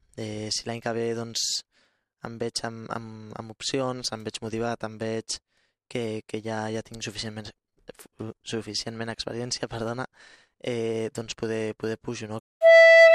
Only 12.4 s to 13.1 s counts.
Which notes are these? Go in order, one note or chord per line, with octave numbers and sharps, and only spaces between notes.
E5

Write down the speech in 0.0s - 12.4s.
eh, si l'any que ve doncs, em veig amb, amb, amb opcions, em veig motivat, em veig que, que ja, ja tinc suficientment, suficientment experiència, perdona, eh, doncs poder, poder pujo, no?